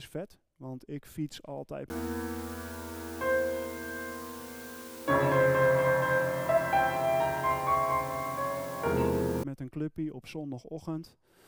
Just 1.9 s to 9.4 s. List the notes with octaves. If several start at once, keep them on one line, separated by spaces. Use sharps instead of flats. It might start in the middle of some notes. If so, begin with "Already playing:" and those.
Already playing: E2 E3 A#3
C5
F1 F2 C#3 C#5
C5
C5
C5
C5
E5
G5
A#5
C6
C#6
C6
C#5
E1 E2 C3 F3 G#3 A#4